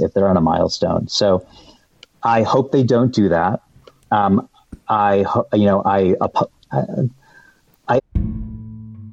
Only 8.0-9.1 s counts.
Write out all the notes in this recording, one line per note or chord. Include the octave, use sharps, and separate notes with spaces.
A2